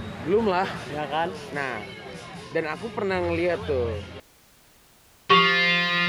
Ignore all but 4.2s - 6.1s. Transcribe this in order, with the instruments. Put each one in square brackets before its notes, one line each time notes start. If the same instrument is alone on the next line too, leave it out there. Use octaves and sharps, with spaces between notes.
[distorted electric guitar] F3 [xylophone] G4 C#6